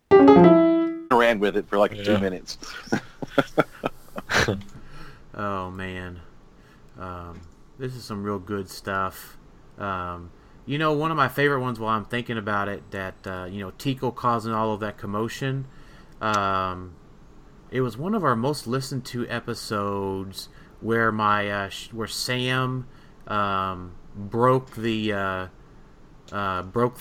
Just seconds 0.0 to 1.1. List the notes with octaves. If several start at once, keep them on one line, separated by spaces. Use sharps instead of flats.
G4
C#4
G#4
F3
E4